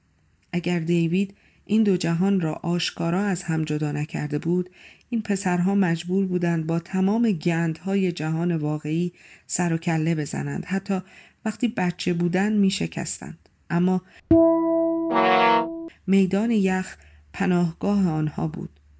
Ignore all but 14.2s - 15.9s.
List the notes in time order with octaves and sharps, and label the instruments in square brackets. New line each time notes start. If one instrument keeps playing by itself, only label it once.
[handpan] E4
[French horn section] E3 F#3 A#3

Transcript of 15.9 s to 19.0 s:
میدان یخ پناهگاه آنها بود